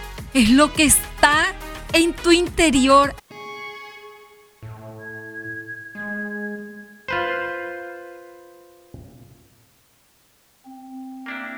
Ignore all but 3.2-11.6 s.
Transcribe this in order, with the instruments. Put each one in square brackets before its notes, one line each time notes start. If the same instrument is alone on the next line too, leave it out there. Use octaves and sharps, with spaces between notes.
[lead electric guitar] G#4 [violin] C#6
[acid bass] A2
[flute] G#6
[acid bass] G#3 [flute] G#6
[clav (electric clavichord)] F4 B4 C5
[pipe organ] C4
[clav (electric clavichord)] A#3 D4 E4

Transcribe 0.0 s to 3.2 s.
Es lo que está en tu interior.